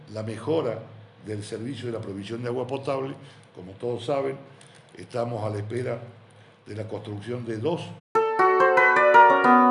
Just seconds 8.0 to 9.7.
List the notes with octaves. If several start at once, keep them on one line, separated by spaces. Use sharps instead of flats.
A4
F#4
C5
B4
D5
A#4
C#4
B3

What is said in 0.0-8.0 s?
la mejora del servicio de la provisión de agua potable. Como todos saben, estamos a la espera de la construcción de dos